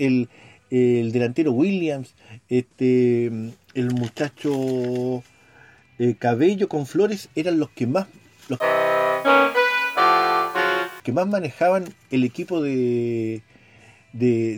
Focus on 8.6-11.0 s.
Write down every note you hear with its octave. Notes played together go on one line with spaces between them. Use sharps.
C3 E3 D#5
D#3 A#3 B3 C#4
B4
A2 F3 E4 G4 D5 F#5
C#3 F3 F#3 F4 F#4